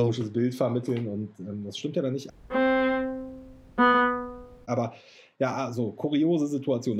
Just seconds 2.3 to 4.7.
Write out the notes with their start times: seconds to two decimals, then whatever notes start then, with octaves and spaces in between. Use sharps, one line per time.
2.52 C4
3.79 B3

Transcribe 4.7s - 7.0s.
Aber ja, also kuriose Situation.